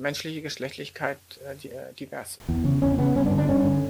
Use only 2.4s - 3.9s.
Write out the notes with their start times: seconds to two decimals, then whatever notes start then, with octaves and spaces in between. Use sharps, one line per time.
2.49 E2
2.65 C#3
2.82 E2 C#4
2.98 C#3 B3
3.15 G2 C#4
3.26 D4
3.31 D3
3.38 D4
3.48 G2 C#4
3.65 D3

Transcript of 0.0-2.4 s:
menschliche Geschlechtlichkeit äh, äh, divers